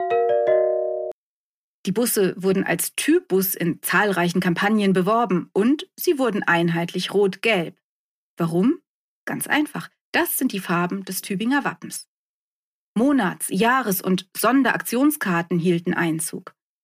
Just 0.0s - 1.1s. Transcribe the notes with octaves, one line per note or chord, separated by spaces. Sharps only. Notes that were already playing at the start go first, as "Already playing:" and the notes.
Already playing: F#4 F5
A#4 F5
D5
F#4 D#5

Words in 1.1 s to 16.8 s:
Die Busse wurden als Typbus in zahlreichen Kampagnen beworben und sie wurden einheitlich rot-gelb. Warum? Ganz einfach. Das sind die Farben des Tübinger Wappens. Monats-, Jahres- und Sonderaktionskarten hielten Einzug.